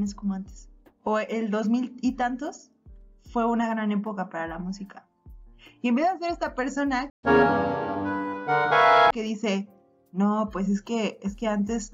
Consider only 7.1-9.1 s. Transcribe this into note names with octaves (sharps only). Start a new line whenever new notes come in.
E2 C#3 A#3 C#4 A#4 C#5
G2
B4
D3 A#4 F#5
A#4 B4 E5 F5 G#5 C#6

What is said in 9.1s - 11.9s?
que dice, no, pues es que, es que antes